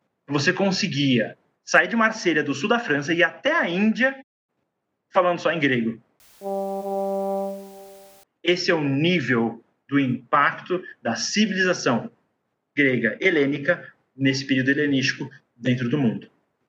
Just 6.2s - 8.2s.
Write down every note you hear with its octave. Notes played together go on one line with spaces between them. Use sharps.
G3
G3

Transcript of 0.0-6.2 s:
Você conseguia sair de Marselha, do sul da França, e até a Índia falando só em grego.